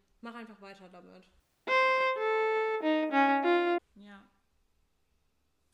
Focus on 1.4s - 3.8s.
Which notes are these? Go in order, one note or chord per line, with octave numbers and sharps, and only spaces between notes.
C5
A4
D#4
C#4
F4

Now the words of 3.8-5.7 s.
Ja.